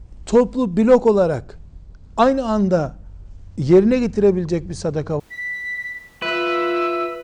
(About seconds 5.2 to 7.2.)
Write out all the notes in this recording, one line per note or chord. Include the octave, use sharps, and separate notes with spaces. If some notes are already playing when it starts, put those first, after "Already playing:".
B6
F4 B4 E5 E6